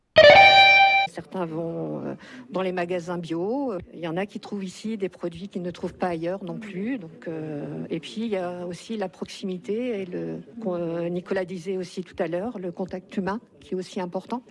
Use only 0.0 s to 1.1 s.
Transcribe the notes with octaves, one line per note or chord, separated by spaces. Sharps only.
D#5
D5
F#5
G5